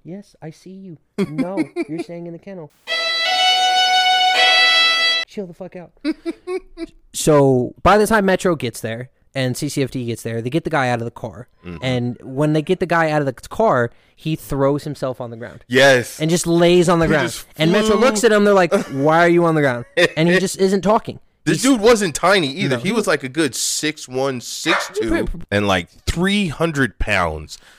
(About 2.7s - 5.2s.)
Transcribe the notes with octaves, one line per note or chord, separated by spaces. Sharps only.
E5
F#5
E5